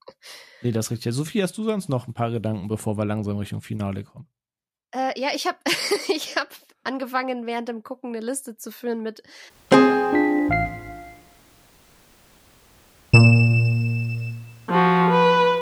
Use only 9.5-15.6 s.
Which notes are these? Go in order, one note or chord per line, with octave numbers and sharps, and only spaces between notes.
C4 G#4
D4 F4 B6
A1 F5 C7
A#2 E7
F3 F#4
B4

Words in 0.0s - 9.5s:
nee, das ist richtig. Sophie, hast du sonst noch ein paar Gedanken, bevor wir langsam Richtung Finale kommen? Äh, ja, ich habe ich hab angefangen, während dem Gucken eine Liste zu führen mit